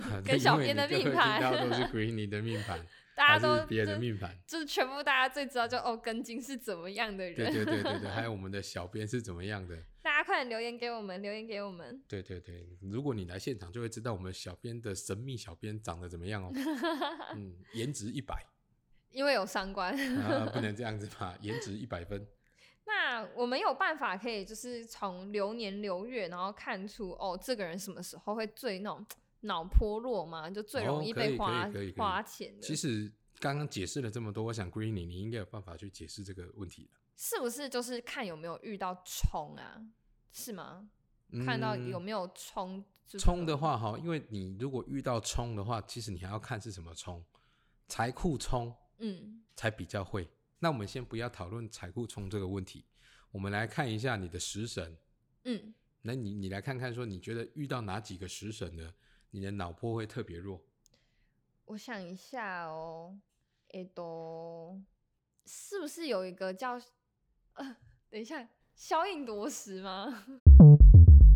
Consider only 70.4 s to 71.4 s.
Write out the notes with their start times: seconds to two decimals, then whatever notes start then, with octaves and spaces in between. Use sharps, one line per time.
70.47 C2
70.60 D3
70.80 F#1
70.94 E2
71.08 C#2
71.21 G1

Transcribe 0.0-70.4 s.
跟小编的命盘， 大家都是 Greeny 的命盘，大家都别人的命盘。就是全部大家最知道就哦根金是怎么样的人。对对对对对， 还有我们的小编是怎么样的？大家快点留言给我们，留言给我们。对对对，如果你来现场，就会知道我们小编的神秘小编长得怎么样哦。嗯，颜值一百因为有三观，啊，不能这样子吧？颜值一百分。那我们有办法可以就是从流年流月，然后看出哦这个人什么时候会最那种脑波弱吗？就最容易被花、花钱的。其实刚刚解释了这么多，我想 Greeny 你应该有办法去解释这个问题了。是不是就是看有没有遇到冲啊？是吗？看到有嗯没有冲？就是冲的话哈，因为你如果遇到冲的话，其实你还要看是什么冲，财库冲嗯才比较会。那我们先不要讨论财库冲这个问题，我们来看一下你的食神。嗯，那你你来看看，说你觉得遇到哪几个食神呢？你的脑波会特别弱？我想一下哦，诶都是不是有一个叫呃，等一下消印夺食吗？